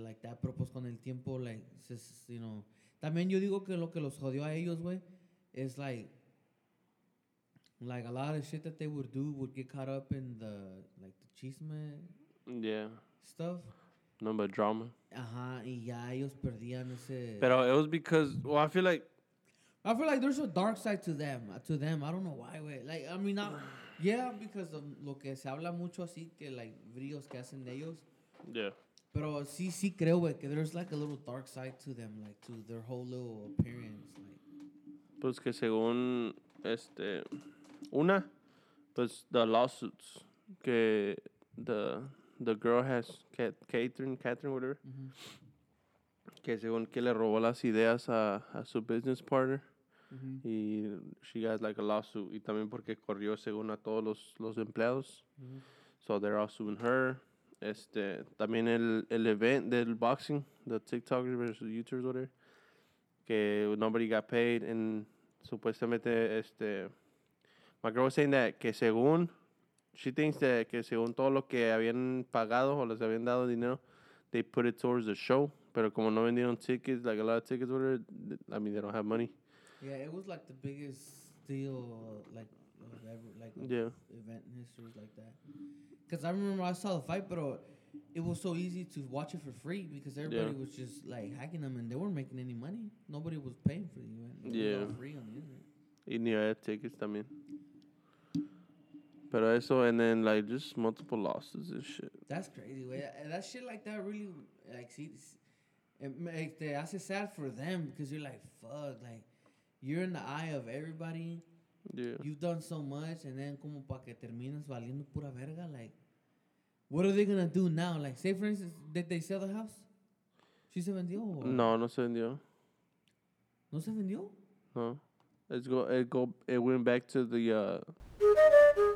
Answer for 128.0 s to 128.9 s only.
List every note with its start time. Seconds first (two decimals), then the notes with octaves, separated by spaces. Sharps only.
128.21 G#4
128.36 D#5
128.51 D5
128.76 G#4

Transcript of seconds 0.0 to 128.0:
like that. Pero pues con el tiempo, like, se- you know, también yo digo que lo que los jodió a ellos, güey, es like, like a lot of shit that they would do would get caught up in the like the chisme Yeah. stuff. No, but drama. Ajá, y ya ellos perdían ese. Pero it was because, well, I feel like, I feel like there's a dark side to them. uh, To them, I don't know why, güey. Like, I mean, not, yeah, because of lo que se habla mucho así que like videos que hacen de ellos. yeah. Pero sí, sí creo, güey, que there's like a little dark side to them, like to their whole little appearance, like. Pues que según, este, una, pues the lawsuits que the, the girl has, Cat, Catherine, Catherine, whatever, que según que le robó las ideas a, a su business partner. Y she got like a lawsuit. Y también porque corrió según a todos los, los empleados. So they're all suing her. Este, también el, el event del boxing, the TikTokers versus YouTubers, whatever, que nobody got paid. And supuestamente, este, my girl was saying that que según, she thinks that que según todo lo que habían pagado o les habían dado dinero, they put it towards the show. Pero como no vendieron tickets, like a lot of tickets, whatever, I mean, they don't have money. Yeah, it was like the biggest deal, like of ever, like Yeah. event in history like that. Because I remember I saw the fight, but uh, it was so easy to watch it for free because everybody Yeah. was just like hacking them and they weren't making any money. Nobody was paying for the event. It was Yeah. free on the internet. Y ni había tickets también. Pero eso, and then, like, just multiple losses and shit. That's crazy. Way eh, that shit like that really like see, eh, it make te hace sad for them because you're like fuck like you're in the eye of everybody. Yeah. You've done so much, and then como pa que terminas valiendo pura verga. Like, what are they gonna do now? Like, say for instance, did they sell the house? ¿Sí se vendió? o- No, no se vendió. ¿No se vendió? No. It's go, it go, it went back to the, uh,